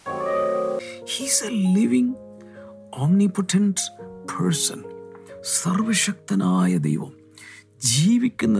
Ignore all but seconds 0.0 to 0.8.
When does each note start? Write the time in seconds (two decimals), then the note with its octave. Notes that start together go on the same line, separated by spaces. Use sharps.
0.06 C3 D#3 F#3 A3 C#5
0.20 D5
0.26 D#5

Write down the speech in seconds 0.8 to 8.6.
He's a living omnipotent person സർവശക്തനായ ദൈവം. ജീവിക്കുന്ന